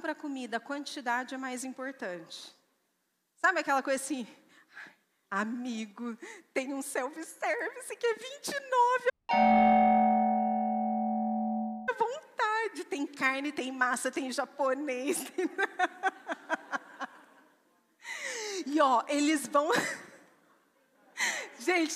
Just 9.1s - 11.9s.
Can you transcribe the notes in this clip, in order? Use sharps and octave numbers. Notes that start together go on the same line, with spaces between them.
A3 D5 F#5 G5 A#5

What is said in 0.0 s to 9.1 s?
para a comida, a quantidade é mais importante. Sabe aquela coisa assim? Amigo, tem um self-service que é 29